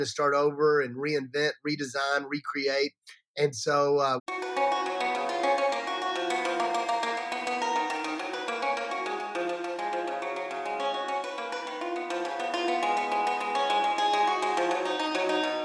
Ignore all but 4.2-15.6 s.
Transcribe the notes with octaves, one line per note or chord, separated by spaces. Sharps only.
F#4
B4
C#4
F#4
F#3
B3
C#3
F4
C#4
C#4
A#3
F#4
F#4
F3
B3
F3
A#3
A#3
A#3
A#3
B3
B3
B3
A#4
D#3
D#3
D#3
F#3
B4
A#3
C#4
A#3
F#4
G#3
G#3
F3
F3
F3
G#3
F3
C#3
F#3
F#3
C#3
G#3
C#4
F#4
C#4
B4
A#3
B4
D#3
F4
B3
F3
C#3
B3
F4
B3
G#3
B3
G#3
B3
G#3
C#4
G#3
G#3
G#4
G#3
F#4
G#3
F3
F#3
D#4
D#4
F#3
D#4
B2